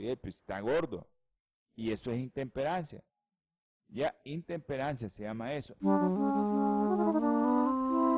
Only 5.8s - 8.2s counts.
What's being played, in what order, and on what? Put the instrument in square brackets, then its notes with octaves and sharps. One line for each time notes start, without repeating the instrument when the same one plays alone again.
[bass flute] G3 [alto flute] D4
[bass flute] F#3
[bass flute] G#3 [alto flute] C#4
[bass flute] G#3
[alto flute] C#4
F#4
F4
E4
[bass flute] A3 [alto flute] D#4
[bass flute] A#3 [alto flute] D4
[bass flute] B3
C4
[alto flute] E4